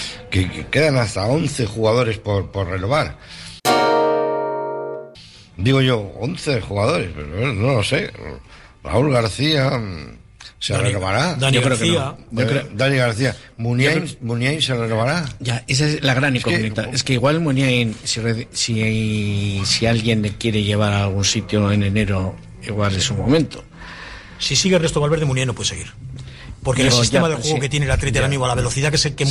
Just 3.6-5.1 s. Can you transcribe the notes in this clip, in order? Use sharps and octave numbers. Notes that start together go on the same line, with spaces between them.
C#3 A#3 D#4 F#4 A#4 D5